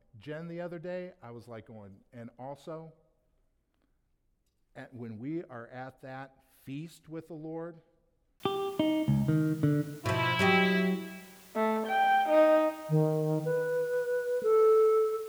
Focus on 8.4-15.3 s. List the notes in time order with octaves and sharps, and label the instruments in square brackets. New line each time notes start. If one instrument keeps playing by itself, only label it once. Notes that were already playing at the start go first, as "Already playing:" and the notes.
[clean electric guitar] G4
D#4
C#2
D#3
D3
[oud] B2 F3 [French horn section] E4
[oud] F#3 G4 D#5
[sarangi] A3
G5
D#4
[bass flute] D#3
B4
A4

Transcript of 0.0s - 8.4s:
Jen the other day, I was like going, and also, at, when we are at that feast with the Lord,